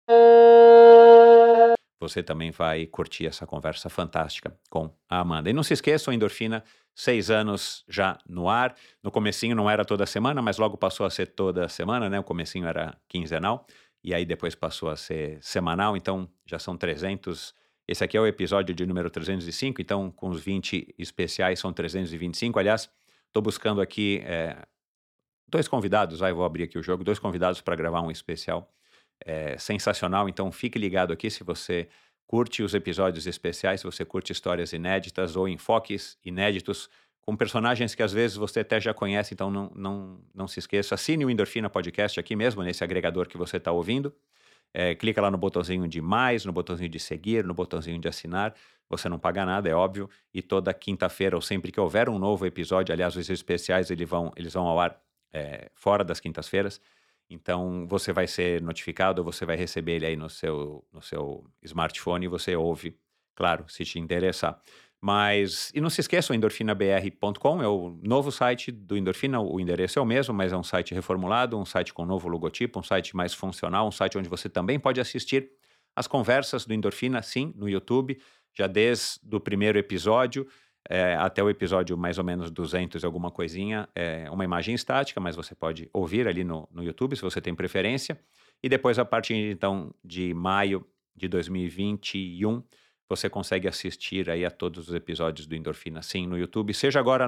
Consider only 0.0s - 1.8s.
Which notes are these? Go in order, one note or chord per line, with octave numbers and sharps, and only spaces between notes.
A#3
A#3